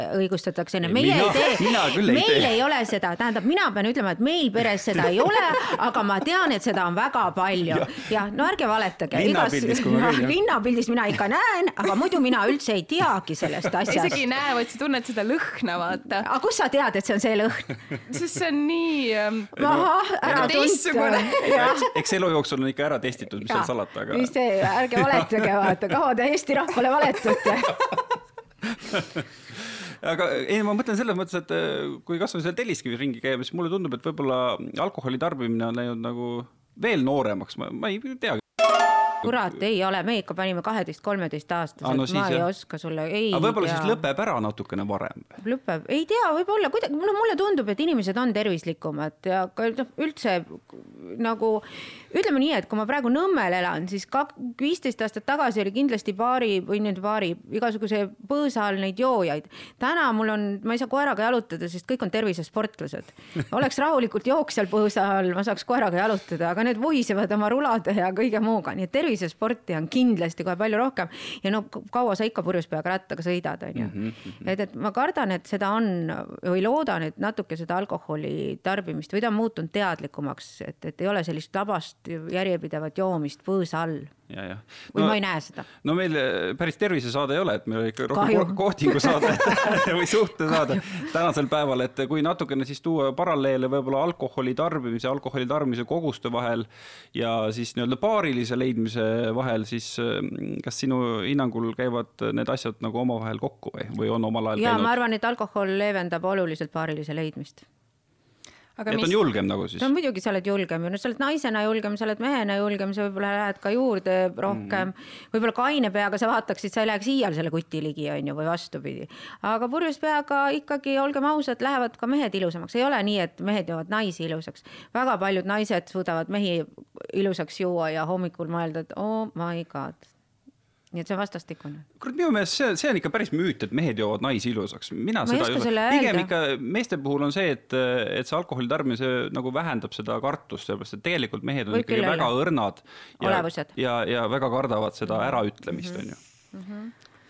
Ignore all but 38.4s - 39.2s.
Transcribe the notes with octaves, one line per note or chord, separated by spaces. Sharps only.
E5
C#6
D#5
F5
A5